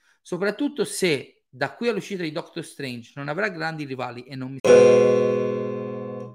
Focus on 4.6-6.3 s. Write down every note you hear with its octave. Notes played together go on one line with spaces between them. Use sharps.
G#2 B2